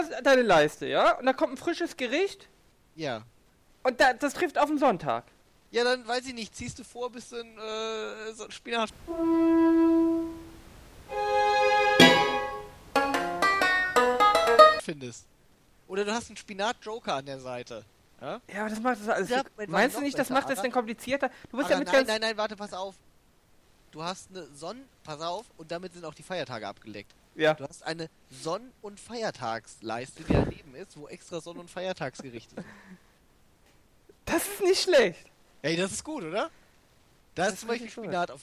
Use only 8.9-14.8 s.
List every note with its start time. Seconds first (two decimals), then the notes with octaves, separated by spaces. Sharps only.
9.10 E4
11.12 G#4 C5 G#5
12.00 C#5 B5
12.96 C#4
13.14 F3
13.42 G4
13.61 F#4
13.96 B3
14.20 G#4
14.35 E5
14.47 A#3
14.59 D#5